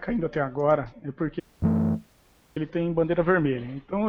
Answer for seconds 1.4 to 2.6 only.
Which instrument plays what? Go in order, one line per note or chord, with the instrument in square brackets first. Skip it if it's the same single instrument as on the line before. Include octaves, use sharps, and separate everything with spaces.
[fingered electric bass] F#2 E3 A3